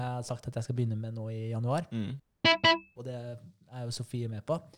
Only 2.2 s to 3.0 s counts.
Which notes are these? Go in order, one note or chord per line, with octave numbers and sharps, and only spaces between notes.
E4
E4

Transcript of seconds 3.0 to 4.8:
Og det er jo Sofie med på.